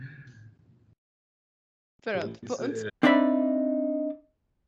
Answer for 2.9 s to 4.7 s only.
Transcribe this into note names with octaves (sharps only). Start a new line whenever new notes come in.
C4 D4 D#4 D5 E5 B5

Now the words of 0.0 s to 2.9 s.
Pronto, pontos é...